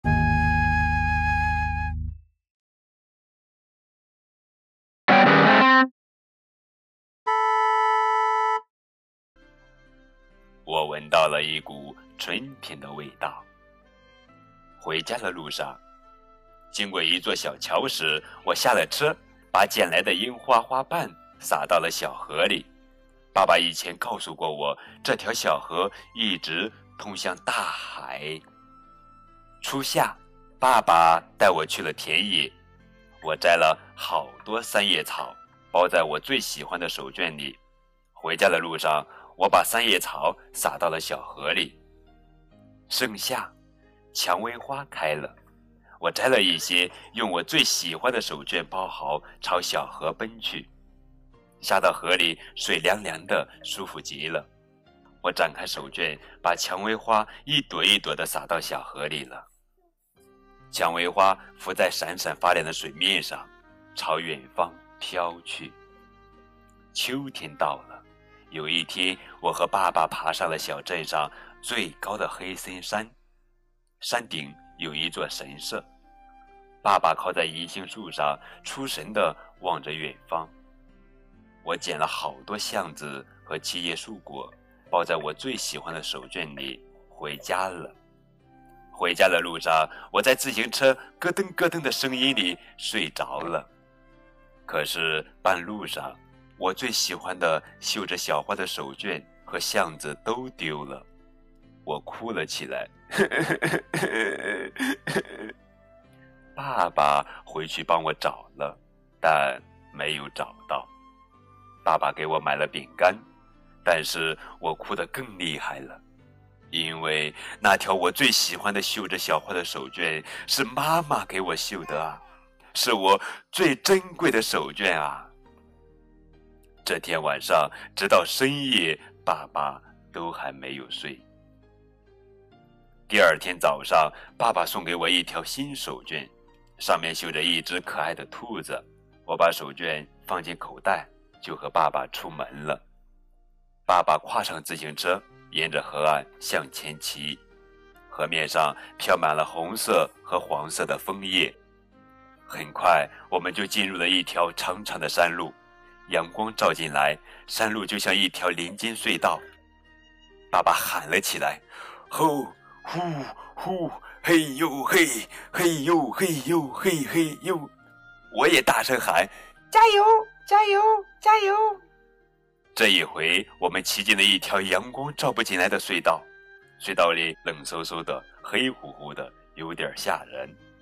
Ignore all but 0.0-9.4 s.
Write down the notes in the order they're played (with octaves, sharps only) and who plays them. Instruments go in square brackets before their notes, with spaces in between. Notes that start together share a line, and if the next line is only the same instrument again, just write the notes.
[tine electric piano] G1 D#2 G#2 [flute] G#5
[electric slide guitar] F#3 G3 B3 D4 C#5 G5
D#3 G3 C#4 G4 G#4 B4
G#3 A3 B3 C4
C4
[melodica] A4 B5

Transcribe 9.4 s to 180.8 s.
我闻到了一股春天的味道。回家的路上，经过一座小桥时，我下了车，把捡来的樱花花瓣撒到了小河里。爸爸以前告诉过我，这条小河一直通向大海。初夏，爸爸带我去了田野，我摘了好多三叶草，包在我最喜欢的手绢里。回家的路上，我把三叶草撒到了小河里。盛夏，蔷薇花开了，我摘了一些，用我最喜欢的手绢包好，朝小河奔去。下到河里，水凉凉的，舒服极了。我展开手绢，把蔷薇花一朵一朵的撒到小河里了。蔷薇花浮在闪闪发亮的水面上，朝远方飘去。秋天到了，有一天，我和爸爸爬上了小镇上最高的黑森山，山顶有一座神社。爸爸靠在银杏树上，出神的望着远方。我捡了好多橡子和七叶树果，包在我最喜欢的手绢里，回家了。回家的路上，我在自行车咯噔咯噔的声音里睡着了。可是半路上，我最喜欢的绣着小花的手绢和橡子都丢了，我哭了起来。爸爸回去帮我找了，但没有找到。爸爸给我买了饼干，但是我哭得更厉害了，因为那条我最喜欢的绣着小花的手绢是妈妈给我绣的啊，是我最珍贵的手绢啊。这天晚上直到深夜，爸爸都还没有睡。第二天早上，爸爸送给我一条新手绢，上面绣着一只可爱的兔子。我把手绢放进口袋。就和爸爸出门了。爸爸跨上自行车，沿着河岸向前骑。河面上飘满了红色和黄色的枫叶。很快，我们就进入了一条长长的山路。阳光照进来，山路就像一条林间隧道。爸爸喊了起来：“吼，呼，呼，嘿呦嘿，嘿呦嘿呦嘿嘿呦！”我也大声喊：“加油！”加油，加油！这一回，我们骑进了一条阳光照不进来的隧道，隧道里冷飕飕的，黑乎乎的，有点吓人。